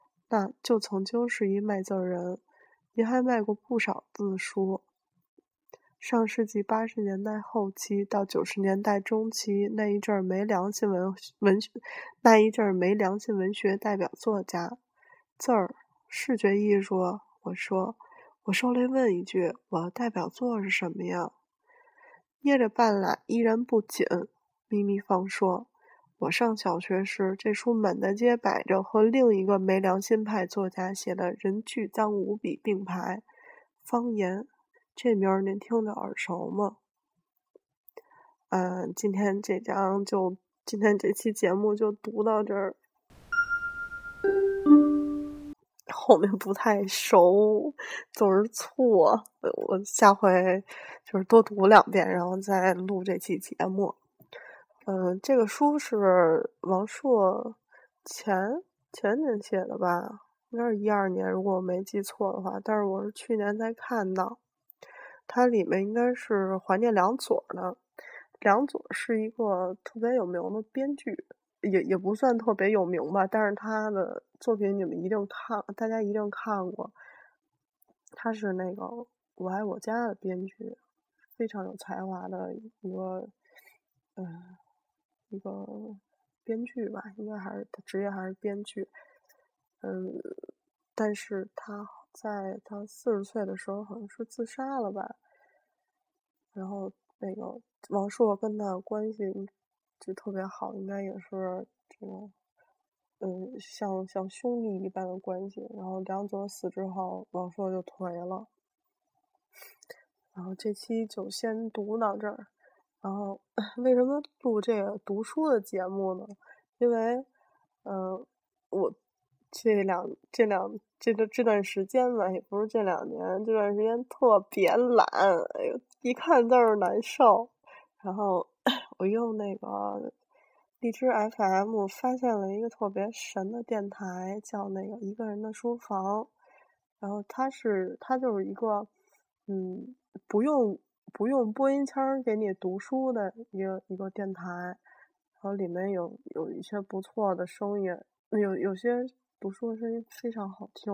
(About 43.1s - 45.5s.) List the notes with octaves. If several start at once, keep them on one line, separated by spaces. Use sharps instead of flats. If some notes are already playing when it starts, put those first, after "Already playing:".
F6
G4
D4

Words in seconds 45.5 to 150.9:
后面不太熟，总是错。我下回就是多读两遍，然后再录这期节目。嗯，这个书是王朔前前年写的吧？应该是一二年，如果我没记错的话。但是我是去年才看到，它里面应该是怀念梁左的。梁左是一个特别有名的编剧，也也不算特别有名吧，但是他的作品你们一定看，大家一定看过。他是那个《我爱我家》的编剧，非常有才华的一个，嗯，一个编剧吧，应该还是职业还是编剧。嗯，但是他在他四十岁的时候好像是自杀了吧，然后那个。王朔跟他关系就特别好，应该也是这种，嗯，像像兄弟一般的关系。然后梁左死之后，王朔就颓了。然后这期就先读到这儿。然后为什么录这个读书的节目呢？因为，嗯，我这两这两这个这段时间吧，也不是这两年，这段时间特别懒，哎呦，一看字儿难受。然后我用那个 荔枝 FM 发现了一个特别神的电台，叫那个一个人的书房。然后它是它就是一个嗯不用不用播音腔给你读书的一个一个电台。然后里面有有一些不错的声音，有有些读书声音非常好听。